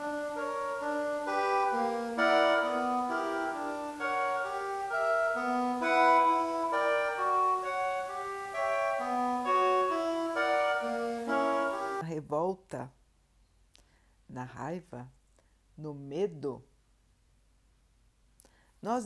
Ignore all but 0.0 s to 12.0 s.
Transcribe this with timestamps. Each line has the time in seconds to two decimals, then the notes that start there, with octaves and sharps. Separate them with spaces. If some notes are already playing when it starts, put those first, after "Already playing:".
Already playing: D4
0.36 A#4 C#5
0.81 D4
1.26 G4 B4
1.72 A#3
2.17 E4 A#4 D5 F#5
2.63 B3
3.08 E4 G4 A#4
3.54 D4
3.99 A#4 C#5 F#5
4.44 G4
4.90 A#4 E5
5.36 B3
5.81 E4 B4 F#5
6.27 E4
6.72 A#4 D5 G5
7.17 F#4
7.62 C#5 F#5
8.08 G4
8.53 C#5 E5 G5
8.99 B3
9.45 F#4 C#5
9.90 E4
10.35 A#4 D5 F#5
10.82 A#3
11.27 C#4 E4 A#4 C#5
11.72 G4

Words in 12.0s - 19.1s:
revolta, na raiva, no medo, nós